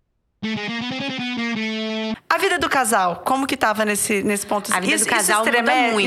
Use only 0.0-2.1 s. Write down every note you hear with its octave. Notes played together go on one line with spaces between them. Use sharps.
A3
G#3
A#3
B3
C4
C#4
C4
B3
A#3
A3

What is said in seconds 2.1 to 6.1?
A vida do casal, como que tava nesse, nesse ponto? A vida isso, do casal isso muda estremece- muito.